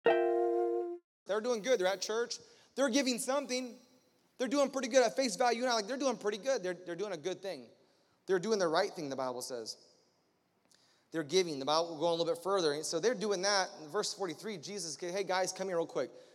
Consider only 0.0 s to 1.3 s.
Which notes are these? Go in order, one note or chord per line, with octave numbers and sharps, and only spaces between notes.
F4 A#4 E5 G5